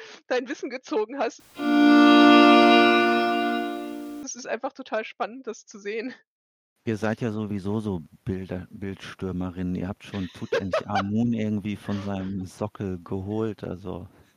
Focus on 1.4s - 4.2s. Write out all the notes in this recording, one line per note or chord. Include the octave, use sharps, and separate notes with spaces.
A#3 D4 F4